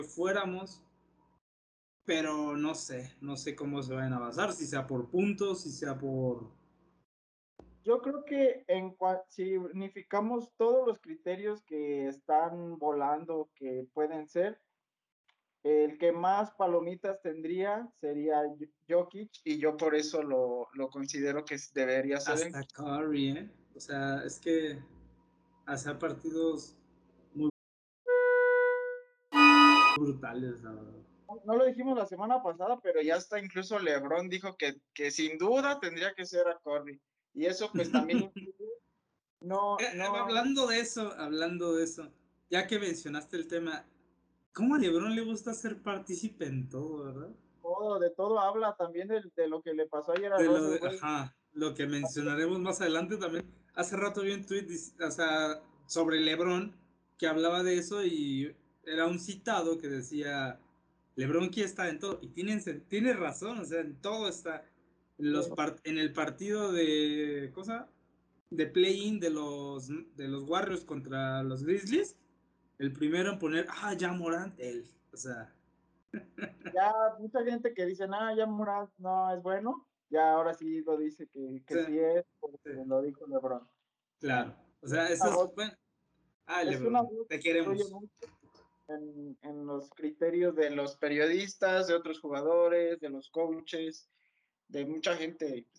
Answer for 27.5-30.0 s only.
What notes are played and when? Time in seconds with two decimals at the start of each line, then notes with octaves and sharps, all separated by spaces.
28.08 B4
29.34 D4 B5 D#6